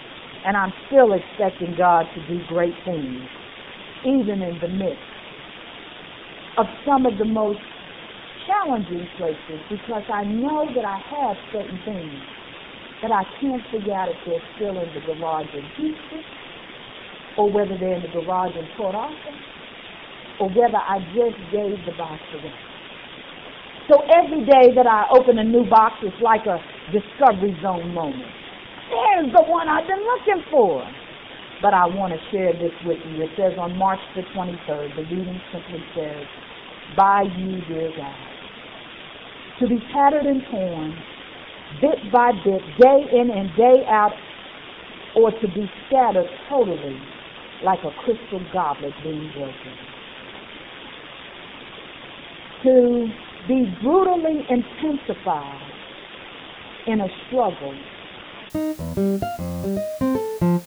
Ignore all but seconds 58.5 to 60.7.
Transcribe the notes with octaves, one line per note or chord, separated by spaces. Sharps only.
D#4
E2
G3
F5
F2
G3
D#5
C4
A4
F3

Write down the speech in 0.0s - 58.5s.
And I'm still expecting God to do great things, even in the midst of some of the most challenging places, because I know that I have certain things that I can't figure out if they're still in the garage in Houston, or whether they're in the garage in Port Arthur, or whether I just gave the box away. So every day that I open a new box, it's like a discovery zone moment. There's the one I've been looking for. But I want to share this with you. It says on March the 23rd, the reading simply says, By you, dear God, to be tattered and torn, bit by bit, day in and day out, or to be scattered totally like a crystal goblet being broken. To be brutally intensified in a struggle